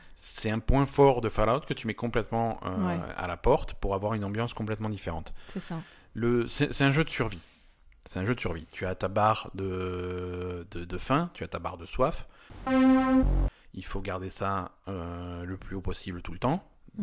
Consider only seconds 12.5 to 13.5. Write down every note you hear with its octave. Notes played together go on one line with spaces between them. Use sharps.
C4
F#1